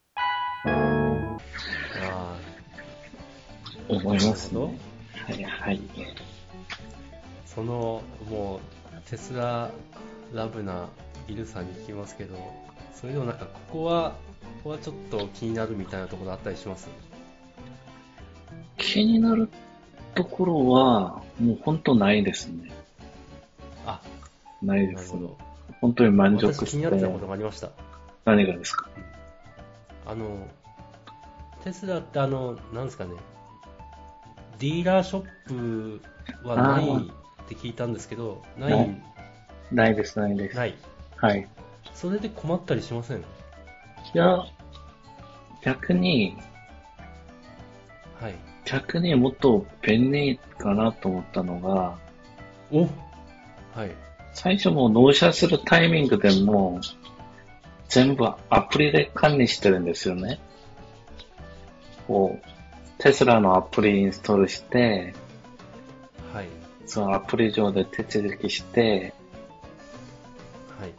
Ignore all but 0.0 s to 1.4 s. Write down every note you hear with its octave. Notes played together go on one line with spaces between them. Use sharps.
G#5 B5 F#6 B6
D2 G#2 A3 A#3 G#5 G#6
E4